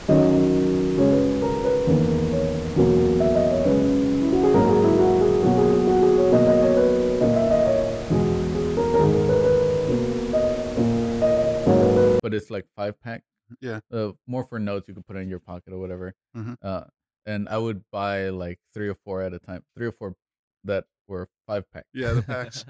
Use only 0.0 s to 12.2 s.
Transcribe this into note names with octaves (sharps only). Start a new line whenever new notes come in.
F#2 D#3 F#3 D#5
F#2 C#3 G#3 C#5
B4
A#4
B4
E2 D#3 A#3
C#5
E2 B2 F#3 A#3
E5
D#5
C#5
F#2 C#3 G#3 B4
E4
F#4
G#4
G#2 F#3 A#3 A#4
G#4
E4
F#4
G#4
B2 F#3 A#3 F#4
G#4
F#4
F#4
G#4
C#5
B2 F#3 A#3 D#5
D#5
C#5
B4
A#2 A#3 D#5
E5
D#5
C#5
E2 B2 G#3
G#4
A#4
A#4
G#2 D#3 G#3 G#4
A#4
B4
B4
B2 A#3
D#5
A#2 A#3
D#5
D#5
G#2 F#3 A#3 C#5
B4
B4